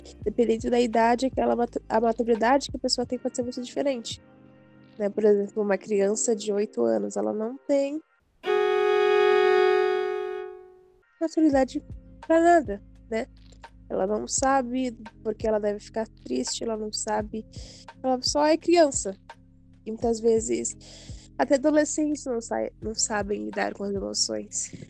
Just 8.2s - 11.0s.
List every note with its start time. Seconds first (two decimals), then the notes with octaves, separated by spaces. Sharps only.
8.44 F#4 G#4